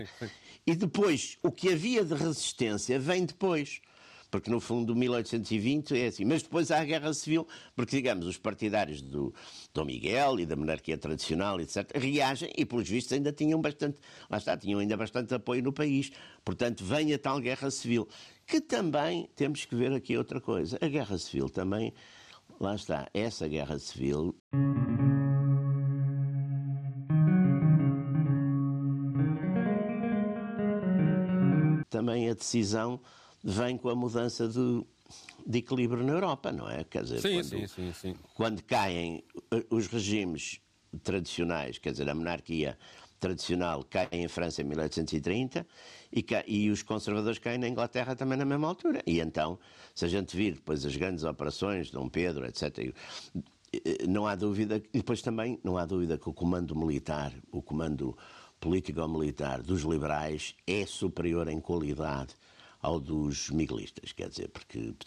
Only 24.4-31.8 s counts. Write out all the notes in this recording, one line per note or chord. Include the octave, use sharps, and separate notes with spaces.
C#3
A#2
A#2
C#3
D#3
F#3
C#3
D#3
C#3
D#3
C#3
C#3
D#3
D#3
F#3
A#3
G#3
A#3
A#3
G#3
A#3
G#3
F#3
D#3
F#3
F#3
C#3
D#3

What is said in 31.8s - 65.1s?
também a decisão vem com a mudança de, de equilíbrio na Europa, não é? Quer dizer, sim, quando, sim, sim, sim. quando caem os regimes tradicionais, quer dizer, a monarquia tradicional cai em França em 1830 e, cai, e, os conservadores caem na Inglaterra também na mesma altura. E então, se a gente vir depois as grandes operações, Dom Pedro, etc., não há dúvida, e depois também não há dúvida que o comando militar, o comando político-militar dos liberais é superior em qualidade ao dos miguelistas, quer dizer, porque, por